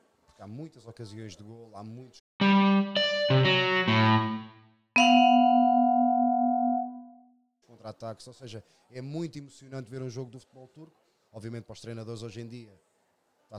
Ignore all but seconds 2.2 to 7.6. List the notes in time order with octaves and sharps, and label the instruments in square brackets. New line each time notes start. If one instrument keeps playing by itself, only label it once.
[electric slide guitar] G3
D5
C3
F#3
A2
[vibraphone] B3 F5 F#5